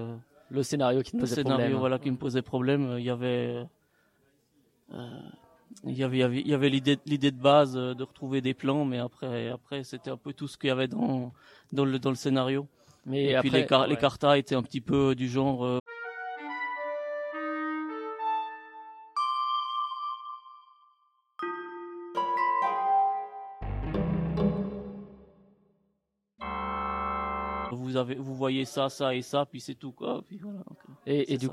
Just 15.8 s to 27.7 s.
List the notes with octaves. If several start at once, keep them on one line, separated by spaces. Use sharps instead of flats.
A#4
F#5
D4
B5
D5
D#4
A4
A5
C6 D6
F4 D#6
A#4 C#5 B5
C6 B6
G#4 F5 G5
G1
C3 D#3
C#2 G2 E3 G3
G2 G#3
D2 G3 C6 C#6 E6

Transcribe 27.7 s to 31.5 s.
vous avez vous voyez ça ça et ça puis c'est tout quoi puis voilà donc, Et, et du ça.